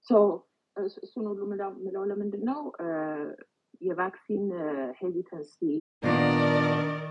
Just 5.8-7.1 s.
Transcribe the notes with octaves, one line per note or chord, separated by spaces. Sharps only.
A#2 D#3 A#3 B3 D4 A#4 D5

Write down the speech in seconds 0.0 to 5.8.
እሱን ሁሉ ምለው ለምንድን ነው የ vaccine hesitancy